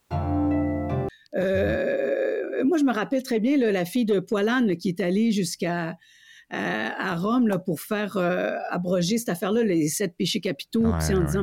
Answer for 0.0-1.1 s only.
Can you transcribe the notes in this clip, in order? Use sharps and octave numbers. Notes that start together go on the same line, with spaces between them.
F2 D3 A3 C4 F5
E5
C3 G3 C4 D5